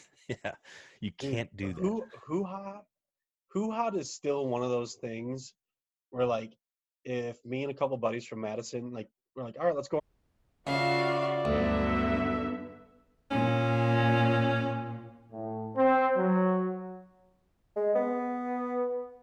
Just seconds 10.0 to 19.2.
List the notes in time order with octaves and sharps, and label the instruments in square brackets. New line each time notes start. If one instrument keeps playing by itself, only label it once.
[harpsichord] C#3 [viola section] F4 F#4 [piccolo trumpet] D5 [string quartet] E5 F5
[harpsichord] D2 [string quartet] G2 F#3 [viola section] D3 B3 E5
[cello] A#2 [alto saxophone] C#4
[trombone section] A2
C4
F#3
[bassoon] G#3
B3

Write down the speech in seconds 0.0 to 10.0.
yeah. You can't do that. Who HuHot? Who hot is still one of those things where like if me and a couple buddies from Madison like we're like all right let's go